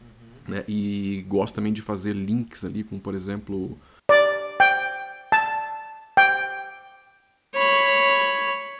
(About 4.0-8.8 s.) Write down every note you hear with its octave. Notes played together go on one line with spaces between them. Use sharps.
D5
G5
A5
G5
C#5 B5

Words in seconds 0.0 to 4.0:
Né? E gosto também de fazer links ali com, por exemplo,